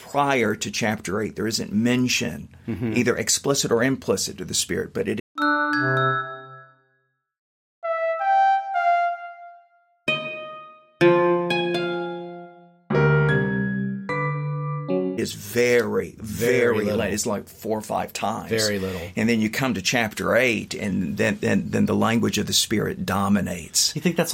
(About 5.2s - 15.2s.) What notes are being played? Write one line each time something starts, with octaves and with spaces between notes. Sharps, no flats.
D4 E6 F#6
C3 G#6
E6
E5
G5
F5
D#5
F3
G#5
F5
D2 G4 A#4
C3 G3 G#6
D3 B4 D6 B6
F#3 C#4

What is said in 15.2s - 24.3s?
is very, very, very It's like four or five times, very little. And then you come to chapter eight, and then then, then the language of the spirit dominates. You think that's